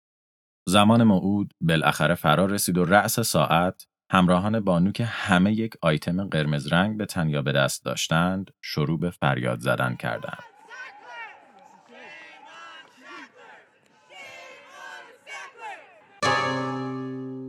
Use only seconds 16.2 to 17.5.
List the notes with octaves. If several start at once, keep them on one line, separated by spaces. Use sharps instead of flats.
C3 G#4 C#5 D5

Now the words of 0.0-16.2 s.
زمان موعود بالاخره فرا رسید و رأس ساعت همراهان بانو که همه یک آیتم قرمز رنگ به تن یا به دست داشتند شروع به فریاد زدن کردند.